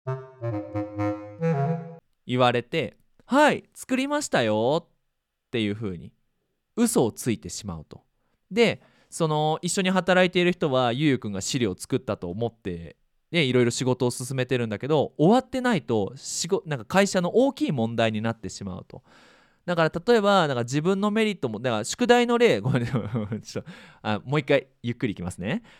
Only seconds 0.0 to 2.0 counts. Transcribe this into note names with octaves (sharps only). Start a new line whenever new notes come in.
C3
A#2
G#2
G#2
G#2
E3
C#3
E3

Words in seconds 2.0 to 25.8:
言われてはい作りましたよっていう風に嘘をついてしまうと。でその一緒に働いている人はゆうゆくんが資料を作ったと思ってね、いろいろ仕事を進めてるんだけど終わってないとなんか会社の大きい問題になってしまうと。だから例えばなんか自分のメリットもだから宿題の例ごめんちょあもう一回ゆっくりいきますね。